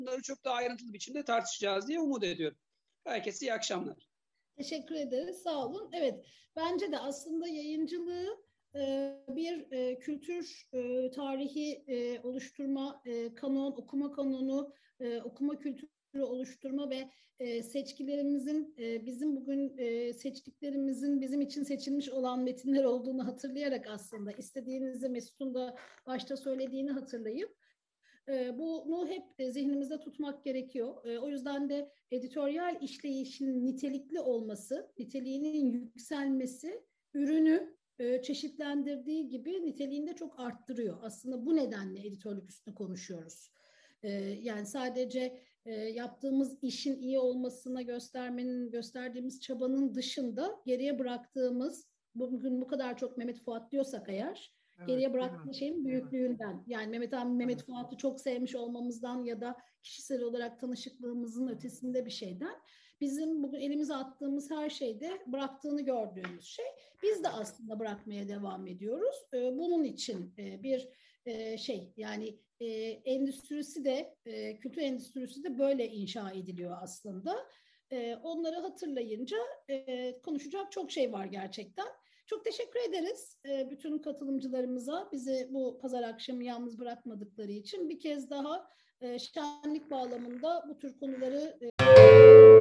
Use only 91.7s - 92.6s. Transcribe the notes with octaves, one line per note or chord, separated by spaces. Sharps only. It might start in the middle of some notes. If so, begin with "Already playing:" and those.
C3
A2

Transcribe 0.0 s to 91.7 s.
bunları çok daha ayrıntılı biçimde tartışacağız diye umut ediyorum. Herkese iyi akşamlar. Teşekkür ederiz. Sağ olun. Evet, bence de aslında yayıncılığı e, bir e, kültür e, tarihi oluşturma, kanon, okuma kanonu, okuma kültürü oluşturma ve e, seçkilerimizin e, bizim bugün e, seçtiklerimizin bizim için seçilmiş olan metinler olduğunu hatırlayarak aslında istediğinizi Mesut'un da başta söylediğini hatırlayıp e, bunu hep zihnimizde tutmak gerekiyor. E, o yüzden de editoryal işleyişin nitelikli olması, niteliğinin yükselmesi ürünü e, çeşitlendirdiği gibi niteliğini de çok arttırıyor. Aslında bu nedenle editörlük üstüne konuşuyoruz. E, yani sadece e, yaptığımız işin iyi olmasına göstermenin gösterdiğimiz çabanın dışında geriye bıraktığımız bugün bu kadar çok Mehmet Fuat diyorsak eğer evet, geriye bıraktığı şeyin büyüklüğünden. Yani Mehmet abi Mehmet evet. Fuat'ı çok sevmiş olmamızdan ya da kişisel olarak tanışıklığımızın ötesinde bir şeyden bizim bugün elimize attığımız her şeyde bıraktığını gördüğümüz şey. Biz de aslında bırakmaya devam ediyoruz. E, bunun için e, bir e, şey yani e, endüstrisi de e, kültür endüstrisi de böyle inşa ediliyor aslında. E, onları hatırlayınca e, konuşacak çok şey var gerçekten. Çok teşekkür ederiz bütün katılımcılarımıza bizi bu pazar akşamı yalnız bırakmadıkları için. Bir kez daha şenlik bağlamında bu tür konuları